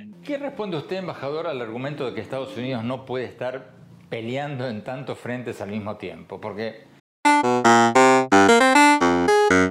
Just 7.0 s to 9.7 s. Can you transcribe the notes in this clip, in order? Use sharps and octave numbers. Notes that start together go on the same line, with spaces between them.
D4
B2
A#2
C3
G2
A#3
C4
D4
F2
G#4
F#2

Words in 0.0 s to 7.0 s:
¿Qué responde usted, embajador, al argumento de que Estados Unidos no puede estar peleando en tantos frentes al mismo tiempo, porque